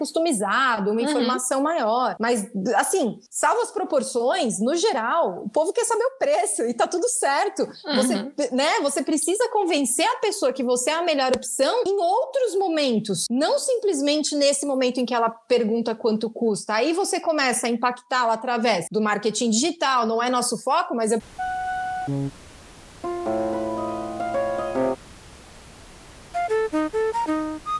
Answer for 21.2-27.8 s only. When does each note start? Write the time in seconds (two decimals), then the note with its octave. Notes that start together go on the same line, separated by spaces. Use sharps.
21.38 F#5
21.66 F#5
22.07 C#3
23.04 F4
23.26 A2
23.53 B4
23.77 D#5
24.20 F5
24.34 C#5
24.58 D#5
24.75 C3
26.34 F5
26.49 A4
26.72 D#4
26.93 A4
27.13 A#5
27.27 D#4
27.65 D#6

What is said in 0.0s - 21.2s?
customizado, uma uhum. informação maior. Mas, assim, salvo as proporções, no geral, o povo quer saber o preço e tá tudo certo. Uhum. Você, né, você precisa convencer a pessoa que você é a melhor opção em outros momentos, não simplesmente nesse momento em que ela pergunta quanto custa. Aí você começa a impactá-la através do marketing digital, não é nosso foco, mas eu